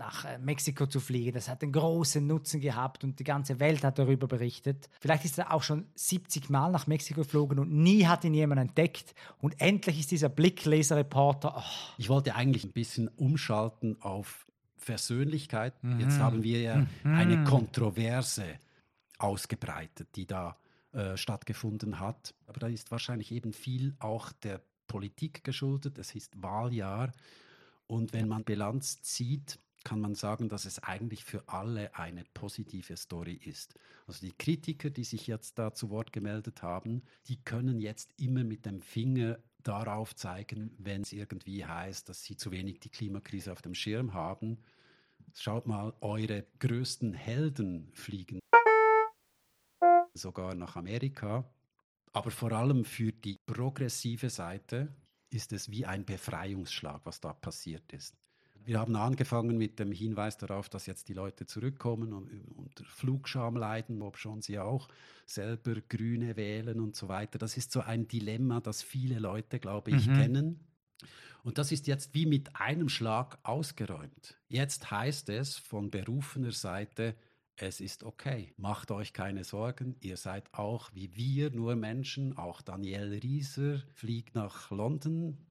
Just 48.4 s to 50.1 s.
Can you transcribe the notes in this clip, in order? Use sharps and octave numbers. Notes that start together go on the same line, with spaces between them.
A#4
A4
F4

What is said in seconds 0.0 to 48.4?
nach äh, Mexiko zu fliegen. Das hat einen großen Nutzen gehabt und die ganze Welt hat darüber berichtet. Vielleicht ist er auch schon 70 Mal nach Mexiko geflogen und nie hat ihn jemand entdeckt. Und endlich ist dieser Blickleser-Reporter. Oh. Ich wollte eigentlich ein bisschen umschalten auf Versöhnlichkeit. Mhm. Jetzt haben wir ja mhm. eine Kontroverse ausgebreitet, die da äh, stattgefunden hat. Aber da ist wahrscheinlich eben viel auch der Politik geschuldet. Es ist Wahljahr. Und wenn man Bilanz zieht, kann man sagen, dass es eigentlich für alle eine positive Story ist. Also die Kritiker, die sich jetzt da zu Wort gemeldet haben, die können jetzt immer mit dem Finger darauf zeigen, wenn es irgendwie heißt, dass sie zu wenig die Klimakrise auf dem Schirm haben. Schaut mal, eure größten Helden fliegen